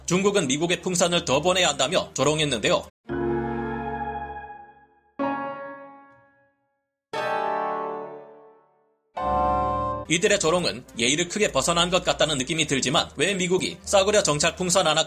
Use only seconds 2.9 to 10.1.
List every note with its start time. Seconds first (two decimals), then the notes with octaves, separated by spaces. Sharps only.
3.09 C#2 C#3 A#3 F4 A4 G#5 F#6
5.19 C#4 C#5 G#5 A#5
7.13 D3 F#3 A3 G4 A4 D#5 G#5
9.17 C#2 A2 G3 D4 C5 F#5 A5